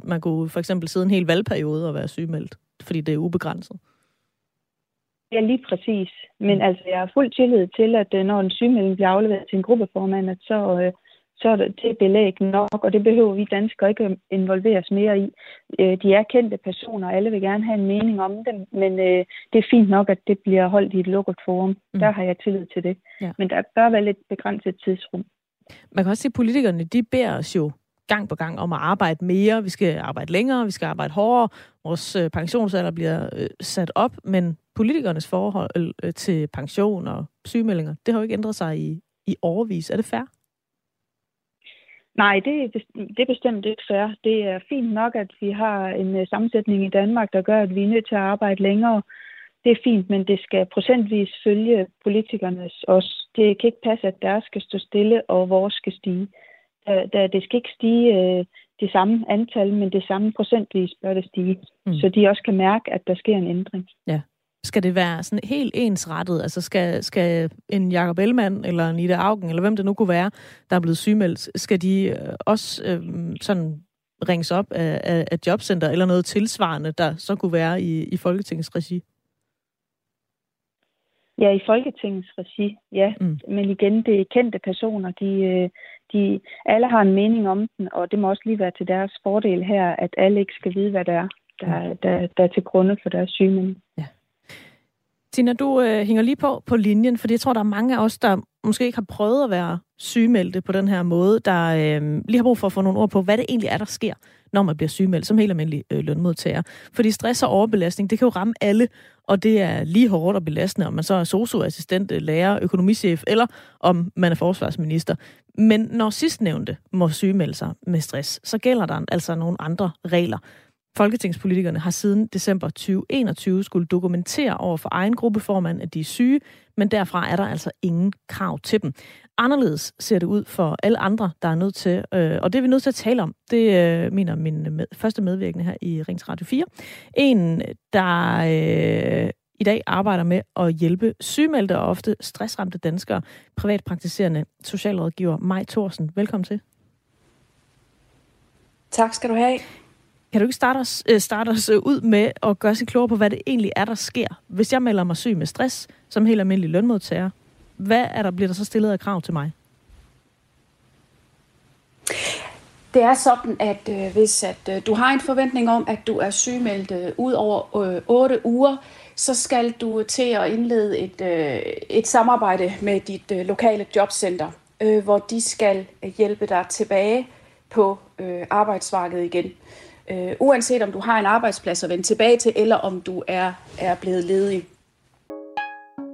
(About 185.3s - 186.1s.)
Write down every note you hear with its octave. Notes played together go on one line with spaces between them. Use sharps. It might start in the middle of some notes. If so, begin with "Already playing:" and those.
Already playing: D#4 G#4 C#5
G#5
C#4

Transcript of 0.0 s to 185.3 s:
Man kunne for eksempel sidde en hel valgperiode og være sygemeldt, fordi det er ubegrænset. Ja, lige præcis. Men mm. altså, jeg har fuld tillid til, at øh, når en sygemelding bliver afleveret til en gruppeformand, at så, øh, så er det belæg nok, og det behøver vi danskere ikke involveres mere i. Øh, de er kendte personer, og alle vil gerne have en mening om dem, men øh, det er fint nok, at det bliver holdt i et lukket forum. Mm. Der har jeg tillid til det. Ja. Men der bør være lidt begrænset tidsrum. Man kan også se, at politikerne de beder os jo gang på gang om at arbejde mere. Vi skal arbejde længere, vi skal arbejde hårdere. Vores øh, pensionsalder bliver sat op, men politikernes forhold til pension og sygemeldinger, det har jo ikke ændret sig i, i overvis. Er det fair? Nej, det, det er bestemt ikke fair. Det er fint nok, at vi har en sammensætning i Danmark, der gør, at vi er nødt til at arbejde længere. Det er fint, men det skal procentvis følge politikernes også. Det kan ikke passe, at deres skal stå stille, og vores skal stige det skal ikke stige øh, det samme antal, men det samme procentvis bør det stige, mm. så de også kan mærke, at der sker en ændring. Ja. Skal det være sådan helt ensrettet? Altså skal, skal en Jacob Ellemann eller Nida Augen, eller hvem det nu kunne være, der er blevet sygemeldt, skal de øh, også øh, sådan ringes op af, af, af jobcenter eller noget tilsvarende, der så kunne være i, i Folketingets regi? Ja, i Folketingets regi, ja. Mm. Men igen, det er kendte personer. De, øh, de, alle har en mening om den, og det må også lige være til deres fordel her, at alle ikke skal vide, hvad det er, der, mm. der, der er til grunde for deres sygemelding. Ja. Tina, du øh, hænger lige på på linjen, fordi jeg tror, der er mange af os, der måske ikke har prøvet at være sygemeldte på den her måde, der øh, lige har brug for at få nogle ord på, hvad det egentlig er, der sker, når man bliver sygemeldt som helt almindelig øh, lønmodtager. Fordi stress og overbelastning, det kan jo ramme alle, og det er lige hårdt og belastende, om man så er socioassistent, øh, lærer, økonomichef, eller om man er forsvarsminister. Men når sidstnævnte må sygemelde sig med stress, så gælder der altså nogle andre regler. Folketingspolitikerne har siden december 2021 skulle dokumentere over for egen gruppeformand, at de er syge, men derfra er der altså ingen krav til dem. Anderledes ser det ud for alle andre, der er nødt til, øh, og det er vi nødt til at tale om. Det øh, mener min med, første medvirkende her i Rings Radio 4. En, der øh, i dag arbejder med at hjælpe sygemeldte og ofte stressramte danskere, privatpraktiserende socialrådgiver Maj Thorsen. Velkommen til. Tak skal du have. Kan du ikke starte os, øh, starte os øh, ud med at gøre sig klogere på, hvad det egentlig er, der sker? Hvis jeg melder mig syg med stress, som helt almindelig lønmodtager, hvad er der, bliver der så stillet af krav til mig? Det er sådan, at øh, hvis at, øh, du har en forventning om, at du er sygemeldt øh, ud over øh, 8 uger, så skal du til at indlede et, øh, et samarbejde med dit øh, lokale jobcenter, øh, hvor de skal hjælpe dig tilbage på øh, arbejdsmarkedet igen øh, uanset om du har en arbejdsplads at vende tilbage til, eller om du er, er blevet ledig.